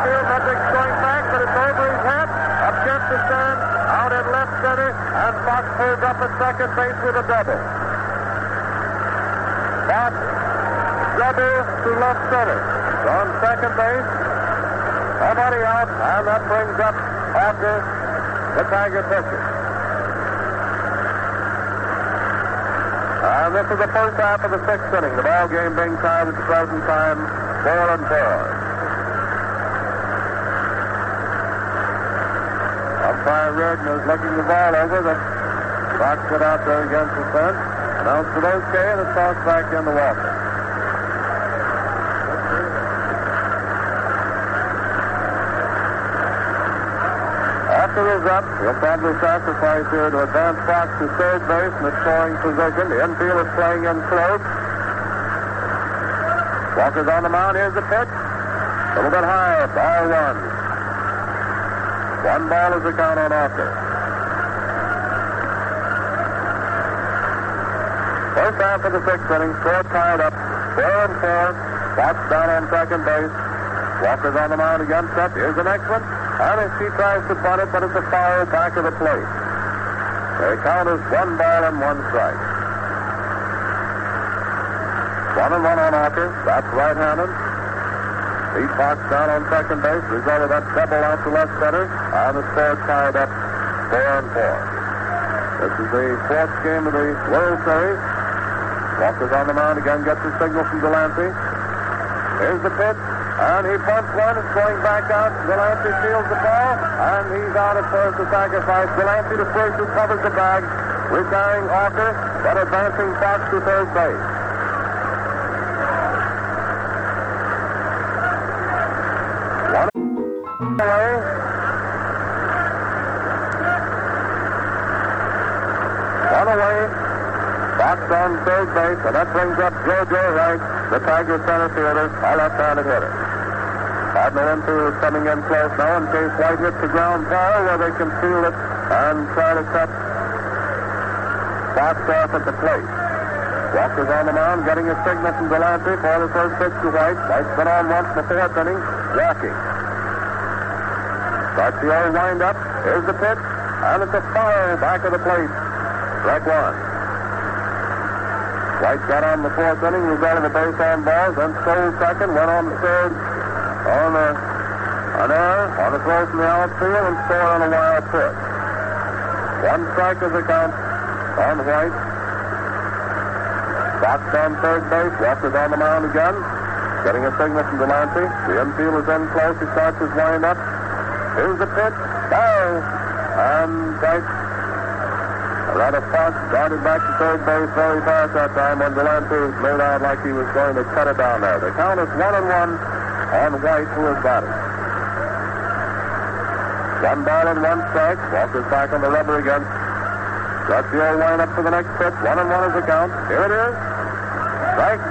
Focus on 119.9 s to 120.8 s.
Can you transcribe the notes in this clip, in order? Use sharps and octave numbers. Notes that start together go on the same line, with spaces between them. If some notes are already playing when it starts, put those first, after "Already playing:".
A#3 B3 D#4 F4
D#4 G4 B4
C6 E6
B2 A#3 A#5 C#6